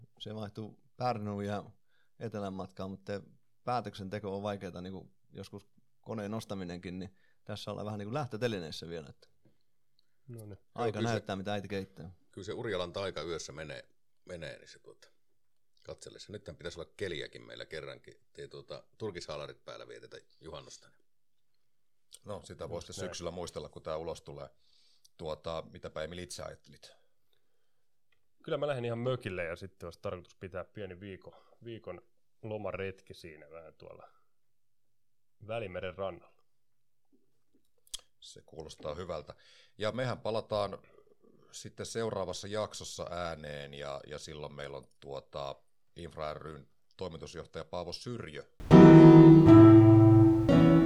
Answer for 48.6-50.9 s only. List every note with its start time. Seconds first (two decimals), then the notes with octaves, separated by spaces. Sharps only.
48.71 D#3 E3 F#3 A3 B3 G4
49.46 A2 C3 E4
50.49 E3 B3 C#4